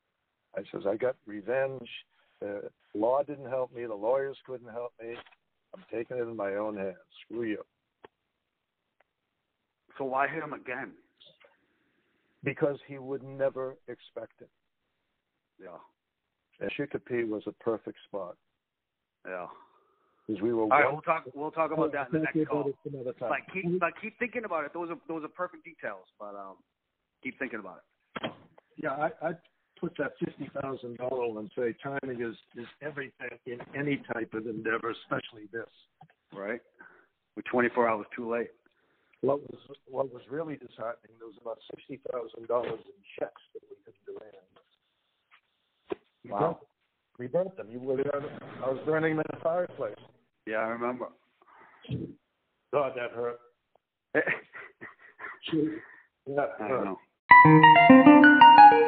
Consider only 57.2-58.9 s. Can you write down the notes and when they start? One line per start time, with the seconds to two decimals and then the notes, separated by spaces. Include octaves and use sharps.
57.31 B5
57.45 D#3
57.63 A#5
57.76 F5
57.90 C4
58.06 D4
58.24 F#6
58.41 A#5
58.58 G#5
58.72 A#4